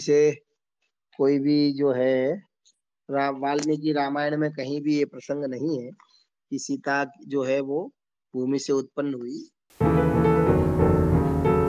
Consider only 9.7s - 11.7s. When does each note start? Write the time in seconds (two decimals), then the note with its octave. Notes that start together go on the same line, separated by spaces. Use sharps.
9.80 D#2 C#3 E3 A4
9.97 B4
10.13 D#2 C#3 E3 A4
10.24 A4
10.36 B4
10.46 F#1 E2 D#3 F#3
10.79 F#1 E2 D#3 F#3 A4
11.12 D#2 C#3 F#3
11.45 C#3 F#3 A4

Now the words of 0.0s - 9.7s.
से कोई भी जो है वाल्मीकि रामायण में कहीं भी ये प्रसंग नहीं है कि सीता जो है वो भूमि से उत्पन्न हुई।